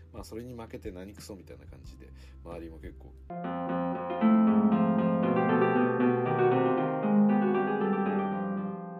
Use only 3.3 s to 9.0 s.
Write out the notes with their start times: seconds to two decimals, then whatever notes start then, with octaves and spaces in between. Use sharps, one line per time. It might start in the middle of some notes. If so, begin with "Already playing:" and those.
Already playing: F3 F4
3.44 F2
3.69 F2
3.95 F2
4.10 F4
4.21 A3 E4
4.47 G#2
4.72 F3
4.98 F3
5.23 B2 F4
5.36 G4
5.48 B2 A4
5.61 G4
5.75 B2
6.00 B2
6.25 D#3 G4
6.38 F#4
6.51 C3 F#4
6.65 F4
6.77 D#3 F4
7.03 G#3
7.29 B3 G4
7.41 F#4
7.54 G2 G4
7.67 G#4
7.80 G3 A4
7.93 G4
8.06 G2 G#4
8.19 G4
8.31 F3
8.57 F3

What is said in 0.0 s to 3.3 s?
まあそれに負けて何クソみたいな感じで周りも結構